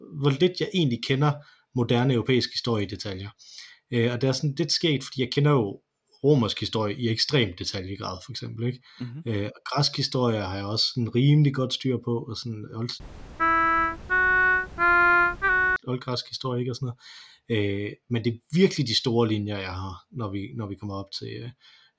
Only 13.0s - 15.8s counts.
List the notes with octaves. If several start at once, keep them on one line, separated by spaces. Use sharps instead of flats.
E4
F#4
F4
G4
F#4